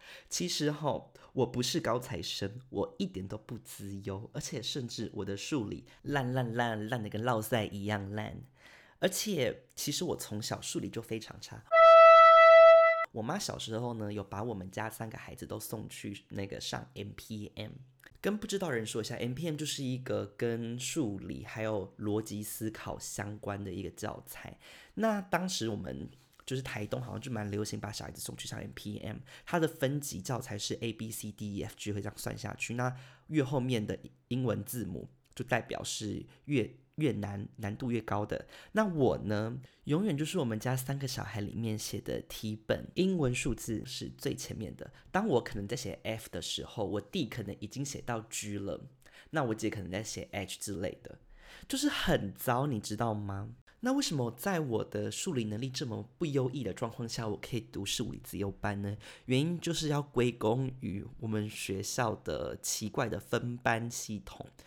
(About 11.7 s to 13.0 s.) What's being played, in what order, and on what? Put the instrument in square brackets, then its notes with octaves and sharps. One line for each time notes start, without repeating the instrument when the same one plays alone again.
[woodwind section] E5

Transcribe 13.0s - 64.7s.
我妈小时候呢，有把我们家三个孩子都送去那个上 M P M。跟不知道人说一下，M P M 就是一个跟数理还有逻辑思考相关的一个教材。那当时我们 就是台东好像就蛮流行把小孩子送去上 M P M，它的分级教材是 A B C D E F G 会这样算下去。那越后面的英文字母就代表是越。越难难度越高的，那我呢，永远就是我们家三个小孩里面写的题本英文数字是最前面的。当我可能在写 F 的时候，我弟可能已经写到 G 了，那我姐可能在写 H 之类的，就是很糟，你知道吗？那为什么在我的数理能力这么不优异的状况下，我可以读数理自由班呢？原因就是要归功于我们学校的奇怪的分班系统。